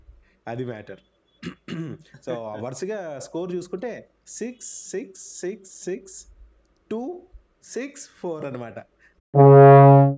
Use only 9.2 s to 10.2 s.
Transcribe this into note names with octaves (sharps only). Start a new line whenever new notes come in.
C#3